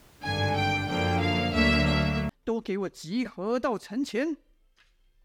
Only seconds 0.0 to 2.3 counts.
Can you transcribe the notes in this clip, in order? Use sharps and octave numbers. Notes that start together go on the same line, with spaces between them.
G#1 G2 D3 G#5
G5
F#2 D3 F3 A#3 G5
F5
D2 D3 F#3 A#3 E5
E5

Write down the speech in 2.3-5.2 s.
都给我集合到城前。